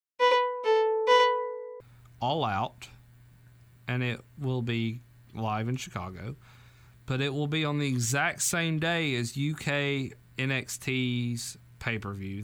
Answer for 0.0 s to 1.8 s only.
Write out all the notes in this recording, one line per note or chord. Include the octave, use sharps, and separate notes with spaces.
B4
A4
B4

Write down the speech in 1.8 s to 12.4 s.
All Out, and it will be live in Chicago. But it will be on the exact same day as UK NXT's pay per view,